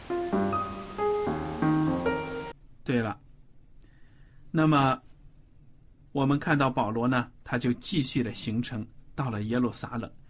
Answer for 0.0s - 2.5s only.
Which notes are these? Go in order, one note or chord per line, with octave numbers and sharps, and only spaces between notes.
F4
G2
D#6
G#4
D#2
D#3
F2
A#4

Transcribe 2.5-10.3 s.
对了，那么我们看到保罗呢，他就继续的行程到了耶路撒冷，